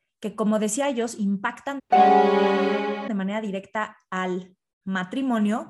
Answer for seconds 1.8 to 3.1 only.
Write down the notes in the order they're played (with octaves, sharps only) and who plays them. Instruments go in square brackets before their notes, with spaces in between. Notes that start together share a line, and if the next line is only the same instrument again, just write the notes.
[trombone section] G3 [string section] G#3 C#4 [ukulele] F#5